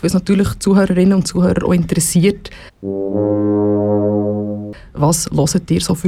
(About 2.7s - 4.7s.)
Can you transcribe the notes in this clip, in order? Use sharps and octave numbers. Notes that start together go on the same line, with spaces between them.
G2
G#2